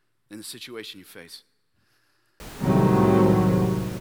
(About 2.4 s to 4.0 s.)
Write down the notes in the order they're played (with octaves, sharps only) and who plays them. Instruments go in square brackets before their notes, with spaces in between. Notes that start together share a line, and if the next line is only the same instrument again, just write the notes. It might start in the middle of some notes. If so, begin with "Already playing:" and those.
[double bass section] C2 A2 C3 D#3 F#3 A3